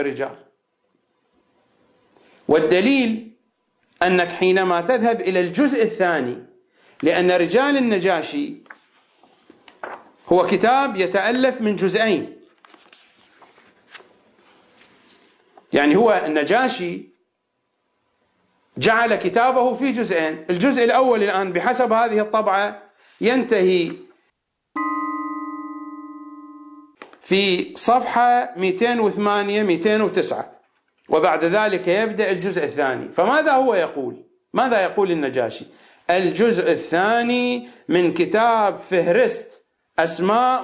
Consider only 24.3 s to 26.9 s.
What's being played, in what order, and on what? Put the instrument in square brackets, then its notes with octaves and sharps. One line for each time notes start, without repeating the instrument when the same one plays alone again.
[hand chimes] D4 D#4 C6 D#6 B6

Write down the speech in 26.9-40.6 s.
في صفحة 208 209 وبعد ذلك يبدأ الجزء الثاني. فماذا هو يقول؟ ماذا يقول النجاشي؟ الجزء الثاني من كتاب فهرست أسماء